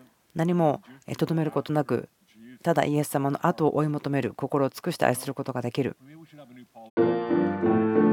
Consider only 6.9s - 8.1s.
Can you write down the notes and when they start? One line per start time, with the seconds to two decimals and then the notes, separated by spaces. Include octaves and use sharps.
6.97 A#2 F3 A#3
7.30 G2 F3
7.62 A2 F3 A3
7.95 D3 F3 A3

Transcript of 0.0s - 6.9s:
何もとどめることなくただイエス様の後を追い求める心を尽くして愛することができる。